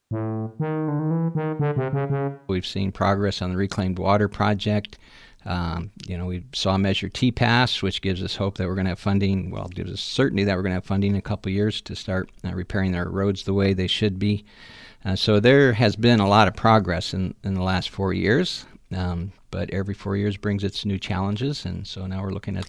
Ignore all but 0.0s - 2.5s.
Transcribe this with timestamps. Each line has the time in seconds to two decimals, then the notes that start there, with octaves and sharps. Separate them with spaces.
0.11 A2
0.60 D#3
0.88 D3
0.99 D#3
1.11 E3
1.35 D#3
1.59 D3
1.76 C3
1.93 C#3
2.10 C#3